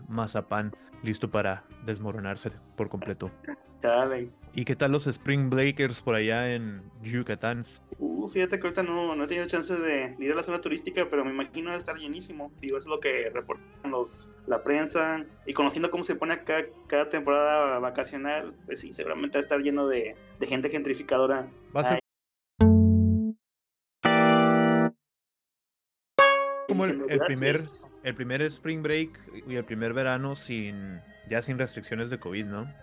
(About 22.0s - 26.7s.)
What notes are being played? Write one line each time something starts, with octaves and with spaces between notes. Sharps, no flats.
F#2 F#3 A3
E3 A#3 G4 D5
C#5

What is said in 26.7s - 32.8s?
como el, el primer, el primer Spring Break y el primer verano sin ya sin restricciones de COVID, ¿no?